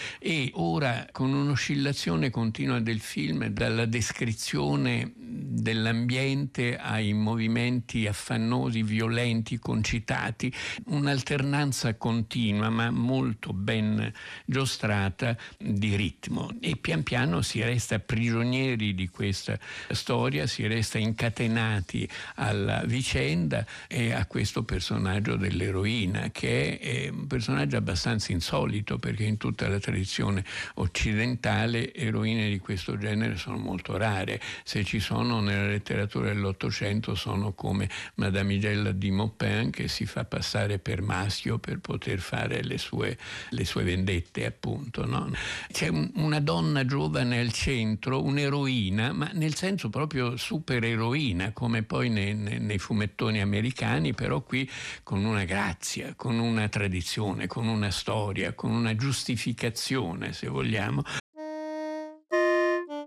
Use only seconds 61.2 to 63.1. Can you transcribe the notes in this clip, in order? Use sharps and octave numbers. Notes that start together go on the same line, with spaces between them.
D#4
F4 D#5
D4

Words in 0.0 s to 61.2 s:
E ora con un'oscillazione continua del film, dalla descrizione dell'ambiente ai movimenti affannosi, violenti, concitati, un'alternanza continua ma molto ben giostrata di ritmo. E pian piano si resta prigionieri di questa storia, si resta incatenati alla vicenda e a questo personaggio dell'eroina che è un personaggio abbastanza insolito perché in tutta la tradizione occidentale eroine di questo genere sono molto rare, se ci sono nella letteratura dell'Ottocento sono come Madamigella di Maupin che si fa passare per maschio per poter fare le sue, le sue vendette appunto. No? C'è un, una donna giovane al centro, un'eroina, ma nel senso proprio supereroina come poi nei, nei, fumettoni americani, però qui con una grazia, con una tradizione, con una storia, con una giustificazione se vogliamo,